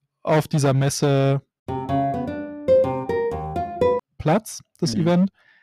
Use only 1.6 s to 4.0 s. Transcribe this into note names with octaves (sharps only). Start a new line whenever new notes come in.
C3
C#3
B3
D4
C5
C3
A#4
D#2
F4
B4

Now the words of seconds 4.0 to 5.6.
Platz, das Mhm. Event.